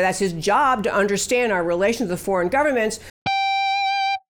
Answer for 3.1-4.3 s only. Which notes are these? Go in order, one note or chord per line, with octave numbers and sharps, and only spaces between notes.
G5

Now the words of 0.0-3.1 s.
know, that's his job to understand our relations with foreign governments.